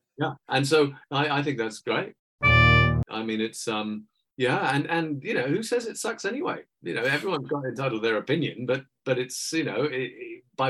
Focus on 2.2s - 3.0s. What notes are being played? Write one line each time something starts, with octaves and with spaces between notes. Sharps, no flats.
D#2 A#2 D5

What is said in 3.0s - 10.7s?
I mean it's um yeah, and and you know who says it sucks anyway? You know everyone's got entitled their opinion, but but it's you know it, it, by